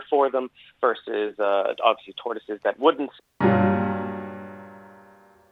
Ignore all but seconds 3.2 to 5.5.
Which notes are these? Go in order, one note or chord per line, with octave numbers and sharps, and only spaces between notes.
G2 A#2 F#3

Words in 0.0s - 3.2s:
for them versus uh, obviously tortoises that wouldn't,